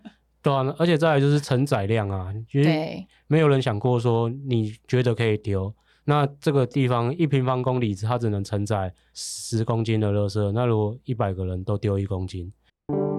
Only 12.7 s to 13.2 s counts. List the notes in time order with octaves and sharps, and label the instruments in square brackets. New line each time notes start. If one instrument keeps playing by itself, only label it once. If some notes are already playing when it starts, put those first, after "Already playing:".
[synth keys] D3 G3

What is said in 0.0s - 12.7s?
对啊，而且再来就是承载量啊，因为对，没有人想过说你觉得可以丢，那这个地方一平方公里它只能承载十公斤的垃圾，那如果一百个人都丢一公斤，